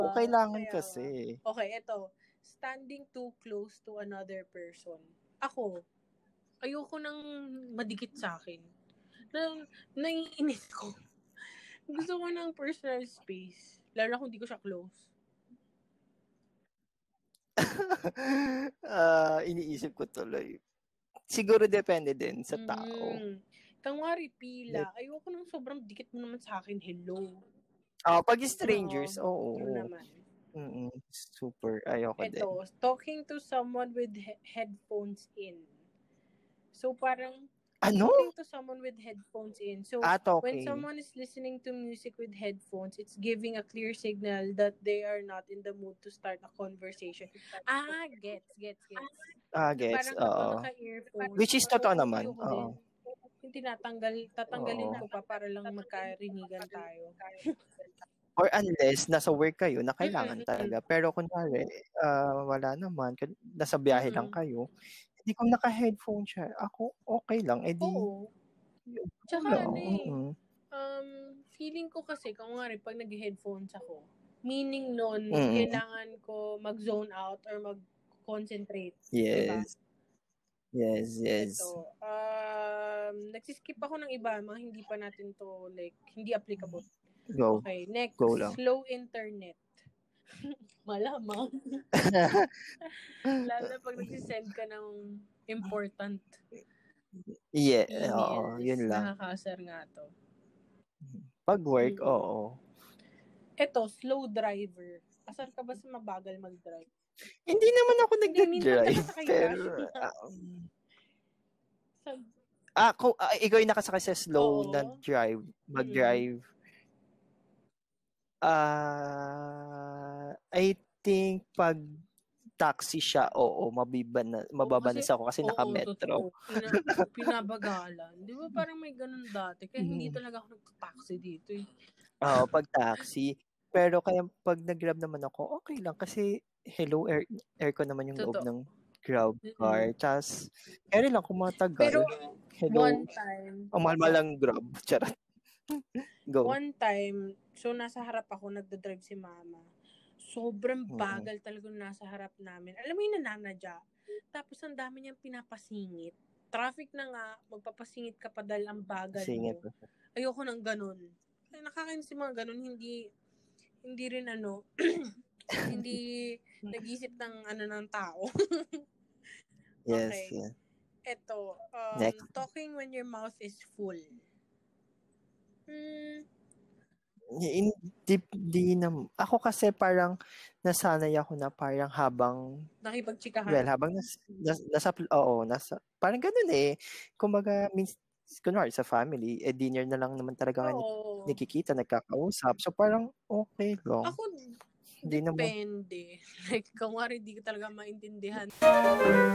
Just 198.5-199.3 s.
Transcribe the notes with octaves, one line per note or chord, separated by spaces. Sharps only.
A#3 D#5
D5
G#3 D5
G#3 C5
G3
B4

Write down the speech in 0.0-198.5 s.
Diba? kailangan Kaya- kasi. Okay, ito. Standing too close to another person. Ako, ayoko nang madikit sa akin. Na, naiinis ko. Gusto ko ng personal space. Lalo kung di ko siya close. Ah, iniisip ko tuloy. Siguro depende din sa tao. Mm. Kangwari, pila. Ayoko nang sobrang dikit mo naman sa akin. Hello. Ah, pag strangers, oo. Yun naman. Mm-mm, super. Ayoko din. Ito, talking to someone with he- headphones in. So, parang Ano? talking to someone with headphones in. So, Ah, when talking. someone is listening to music with headphones, it's giving a clear signal that they are not in the mood to start a conversation. Ah, gets, gets, gets. Ah, gets. Parang Oo. Which is totoo naman. Oo. Yung tinatanggal, tatanggalin ko pa para lang magkarinigan tayo. Or unless nasa work kayo na kailangan talaga. Pero kunwari, ah, wala naman. Nasa biyahe lang Mm-mm. kayo. Hindi kung naka-headphone siya, ako okay lang. Eh di, Oo. yun Tsaka lang. ano eh, um, feeling ko kasi, kung nga rin, pag nag-headphones ako, meaning nun, Mm. kailangan ko mag-zone out or mag-concentrate. Yes. Yes, yes. Ito, um, nagsiskip ako ng iba, mga hindi pa natin to, like, hindi applicable. Go. Okay, next, Go lang. slow internet. Malamang. Lalo na pag nagsisend ka ng important Yeah, emails. oo, yun lang. Nakakasar nga to. Pag work, Mm. oo. Ito, slow driver. Asar ka ba sa mabagal mag-drive? Hindi naman ako ka. Pero, ah, um, Sa, Ah, kung ah, ikaw yung nakasakay sa slow Oo. na drive, mag-drive. Ah, I think pag taxi siya, oo, mabiban kasi- ako kasi Oo, naka-metro. Pina, pinabagalan. Di ba parang may ganun dati? Kaya hindi Mhm. talaga ako nagtaxi dito eh. Oo, pag taxi. Pero kaya pag nag-grab naman ako, okay lang kasi hello, air, aircon naman yung loob Totoo. ng grab car. Tapos, carry lang kung matagal. Pero hello. one time, Ang mahal-mahal lang grab. Charot. Go. one time, so nasa harap ako, nagda-drive si mama. Sobrang bagal talaga nasa harap namin. Alam mo yung nananadya. Tapos ang dami niyang pinapasingit. Traffic na nga, magpapasingit ka pa dahil ang bagal Singit. mo. Ayoko ng ganun. Ay, nakakainis yung mga ganun. Hindi, hindi rin ano, hindi nag-isip ng ano ng tao. Yes. Okay. yeah. Eto, um, Next. talking when your mouth is full. Hmm, Hindi, hindi na, ako kasi parang nasanay ako na parang habang, nakipagtsikahan. well, habang nas, nas, nasa, oo, nasa, parang ganun eh. Kumbaga, means, kunwari sa family, eh, dinner na lang naman talaga oh. Nakikita, nagkakausap. So, parang okay lang. Ako, Hindi naman, depende. Like, kunwari, di ka talaga maintindihan